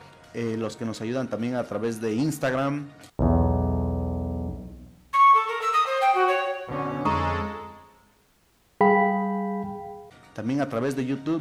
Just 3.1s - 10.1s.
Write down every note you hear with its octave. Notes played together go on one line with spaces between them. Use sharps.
B1 E2
C#6
A4
A#4
E6
D#6
C5
G5
F#4
C#5
B2 D3 C#4
F2 G#3 A4 A#5 C#6 D#6
G3 G#4 F5 G5 B5 B6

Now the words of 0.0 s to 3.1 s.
Eh, los que nos ayudan también a través de Instagram,